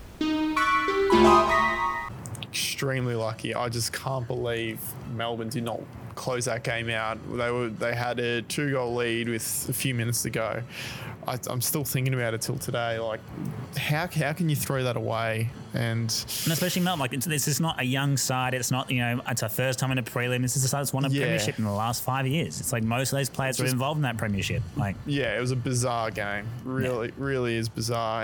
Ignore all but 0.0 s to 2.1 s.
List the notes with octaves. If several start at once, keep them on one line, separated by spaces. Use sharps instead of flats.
D#4
C#6 E6 F#6 A6 B6 D7
G4
C#2 A3 F4 G#5 B5
E5 G5 G#5 C6 D#6
A#5 C#6 D#6 A#6 B6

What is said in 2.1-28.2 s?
extremely lucky. I just can't believe Melbourne did not close that game out. They were they had a two goal lead with a few minutes to go. I, I'm still thinking about it till today. Like, how how can you throw that away? And And especially Melbourne, like it's, this is not a young side. It's not you know it's our first time in a prelim. This is a side that's won a Yeah. premiership in the last five years. It's like most of those players were involved in that premiership. Like yeah, it was a bizarre game. Really, really is bizarre.